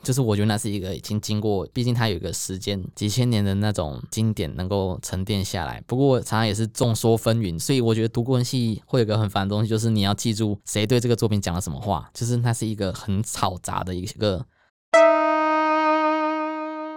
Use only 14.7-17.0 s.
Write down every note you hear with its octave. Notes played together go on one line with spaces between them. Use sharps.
D#4 E5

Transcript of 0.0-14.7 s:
就是我觉得那是一个已经经过，毕竟它有一个时间几千年的那种经典能够沉淀下来。不过常常也是众说纷纭，所以我觉得读国文系会有一个很烦的东西，就是你要记住谁对这个作品讲了什么话，就是那是一个很吵杂的一个